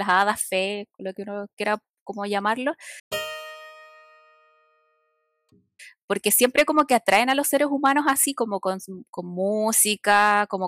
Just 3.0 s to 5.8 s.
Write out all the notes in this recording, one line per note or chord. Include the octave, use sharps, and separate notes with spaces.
A#4 D#5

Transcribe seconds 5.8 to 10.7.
porque siempre como que atraen a los seres humanos así, como con, con, música, como